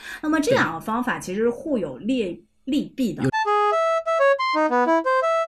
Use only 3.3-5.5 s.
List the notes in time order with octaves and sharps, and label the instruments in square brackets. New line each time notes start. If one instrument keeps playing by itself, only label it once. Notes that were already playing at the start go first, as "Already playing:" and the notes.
[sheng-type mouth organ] A5
G#4
E5
E5
C#5
C6
D#4
B3
E4
C5
E5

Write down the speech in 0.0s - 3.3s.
那么这两个方法其实互有利利弊的有。